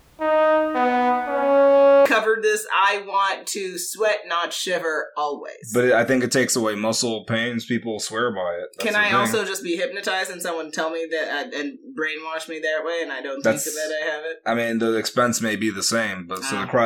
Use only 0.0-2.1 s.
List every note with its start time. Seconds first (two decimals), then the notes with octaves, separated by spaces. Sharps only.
0.20 D#4
0.75 B3
1.27 C#4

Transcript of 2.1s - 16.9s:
covered this, I want to sweat, not shiver, always. But I think it takes away muscle pains. People swear by it. That's Can I thing. also just be hypnotized and someone tell me that uh, and brainwash me that way, and I don't That's- think that I have it? I mean, the expense may be the same, but so the Oh.